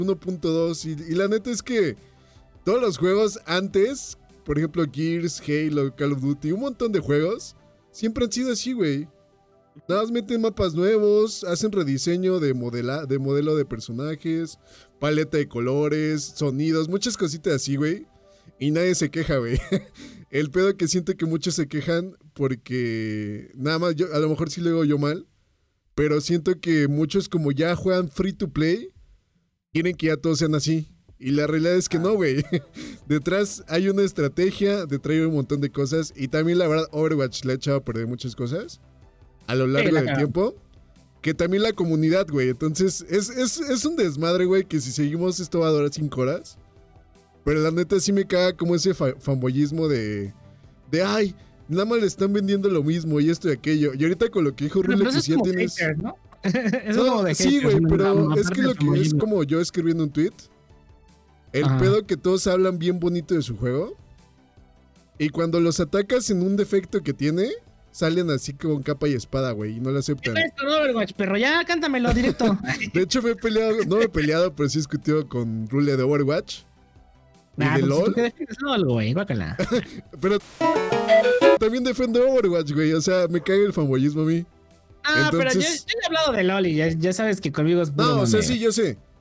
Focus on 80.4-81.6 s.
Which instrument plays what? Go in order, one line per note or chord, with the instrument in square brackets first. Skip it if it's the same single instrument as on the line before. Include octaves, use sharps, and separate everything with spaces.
[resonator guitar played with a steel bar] D#4 E4
F#3 A4
G#3 A#3 A#4
[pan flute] E5
B4
[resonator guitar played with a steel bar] E4 F4 G#4 [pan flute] C#5